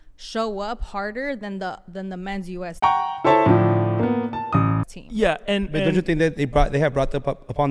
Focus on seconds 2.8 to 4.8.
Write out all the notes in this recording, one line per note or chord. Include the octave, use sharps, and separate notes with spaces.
F#5 G5 A#5 C#6
E4 A4 C5 C#5 E5 A5
A2 D3 F3 D4
A#3 B3
A5
A1 D#6